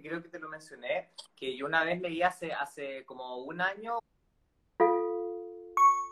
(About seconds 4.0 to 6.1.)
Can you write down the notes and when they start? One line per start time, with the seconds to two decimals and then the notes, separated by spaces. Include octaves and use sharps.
4.80 F4 A4 F5
5.77 C#6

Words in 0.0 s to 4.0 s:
creo que te lo mencioné, que yo una vez leí hace, hace como un año